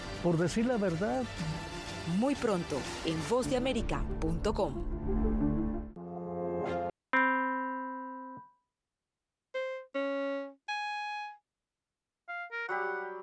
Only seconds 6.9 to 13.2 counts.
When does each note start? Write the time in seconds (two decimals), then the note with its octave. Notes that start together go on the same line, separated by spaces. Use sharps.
7.13 C4 B5 G6
9.54 C5
9.95 C#4
10.69 G#5
12.28 F5
12.52 A#4
12.69 F#3 G3 G4 F#5